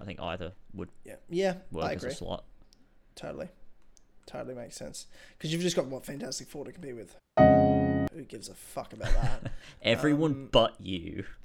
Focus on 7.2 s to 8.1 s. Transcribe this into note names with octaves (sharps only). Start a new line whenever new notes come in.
F2 C#3 G#3 C#4 D#5 F#5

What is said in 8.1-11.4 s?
Who gives a fuck about that? Everyone Um, but you.